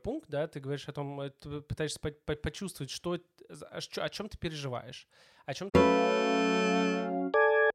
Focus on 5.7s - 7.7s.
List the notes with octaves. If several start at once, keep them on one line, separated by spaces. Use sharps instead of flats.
F#3 A3 C#4 B4 F5
A4 D5 G#5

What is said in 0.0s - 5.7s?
пункт, да, ты говоришь о том, э, ты пытаешься по- по- почувствовать, что, о чем ты переживаешь, о чем